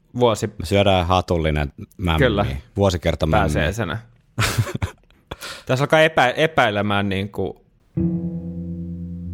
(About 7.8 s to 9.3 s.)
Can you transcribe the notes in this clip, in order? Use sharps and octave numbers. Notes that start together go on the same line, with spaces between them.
F2 E3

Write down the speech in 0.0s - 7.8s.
vuosi Me syödään hatullinen mämmi, Kyllä. vuosikerta mämmi. pääseesenä. Tässä alkaa epä, epäilemään niin kuin,